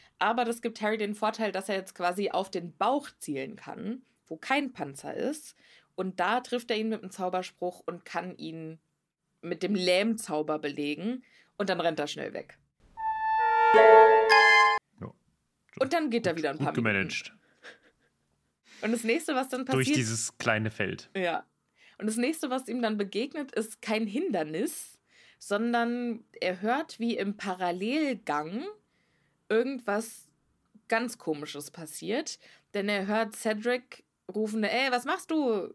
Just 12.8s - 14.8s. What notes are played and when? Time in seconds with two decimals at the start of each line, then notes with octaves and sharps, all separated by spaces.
12.98 A5
13.41 A#4
13.74 A4 C#5 E5
14.30 G#5 C6 G#6 A6